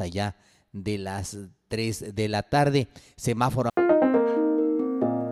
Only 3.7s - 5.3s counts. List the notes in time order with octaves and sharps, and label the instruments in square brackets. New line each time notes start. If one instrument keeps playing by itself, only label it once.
[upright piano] F4
D#4
C4
[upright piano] A#3 [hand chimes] D#5
[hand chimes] D#4
A#4
C4
[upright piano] A#2 [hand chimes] D#5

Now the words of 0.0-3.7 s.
allá de las 3 de la tarde. Semáforo